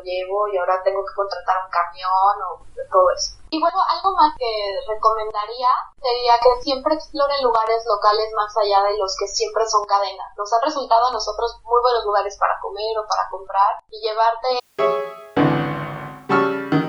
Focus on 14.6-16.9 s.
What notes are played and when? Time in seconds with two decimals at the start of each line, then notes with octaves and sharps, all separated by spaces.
14.79 G#4 C#5 E5
15.36 G#1 C#2 D3 E3 D4
16.29 C#3 G3 A5 C#6 E6 F6
16.72 D#3